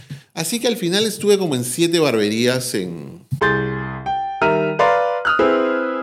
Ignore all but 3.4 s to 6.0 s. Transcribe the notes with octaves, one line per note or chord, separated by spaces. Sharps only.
C2 G#4 C6 G6 A6
G5
D#3 G3 E5 A#5 F6 D#7
B4 D5 F5 A#5 C6
D#6 F6 F#6
C4 E4 G#4 B4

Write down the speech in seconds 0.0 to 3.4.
Así que al final estuve como en siete barberías, en...